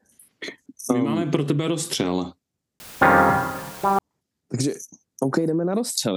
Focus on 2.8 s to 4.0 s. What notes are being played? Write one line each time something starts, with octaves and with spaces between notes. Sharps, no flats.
F2 D#3 G3 C#4 F4
G3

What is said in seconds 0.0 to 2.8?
My Um, máme pro tebe rozstřel.